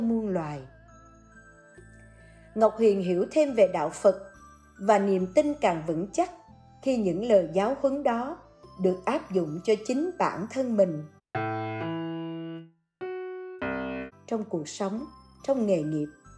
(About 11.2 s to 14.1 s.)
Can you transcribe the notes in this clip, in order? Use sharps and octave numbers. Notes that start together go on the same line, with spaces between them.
A2
E3
F#4
C2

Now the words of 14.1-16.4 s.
trong cuộc sống, trong nghề nghiệp